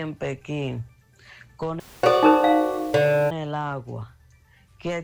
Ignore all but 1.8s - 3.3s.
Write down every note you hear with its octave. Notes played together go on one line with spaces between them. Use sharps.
F#4 A4 C5 D5
D#4 A#4 C5
F5
D3